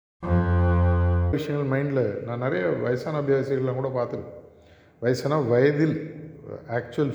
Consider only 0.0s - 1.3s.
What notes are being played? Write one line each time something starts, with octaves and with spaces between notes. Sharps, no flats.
F2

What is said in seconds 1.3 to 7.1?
விஷயங்கள் மைண்டில் நான் நிறைய வயசான அபியாசிகள்லாம் கூட பார்த்துருக்கேன். வயசான வயதில் ஆக்சுவல்